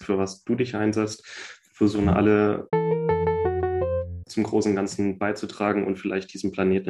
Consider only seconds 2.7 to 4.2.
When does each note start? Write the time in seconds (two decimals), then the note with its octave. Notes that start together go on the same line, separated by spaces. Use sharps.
2.73 E3 A4
2.91 A#4
3.09 F2 A4
3.27 A4
3.45 F2 F#4
3.63 F#4
3.81 F2 C5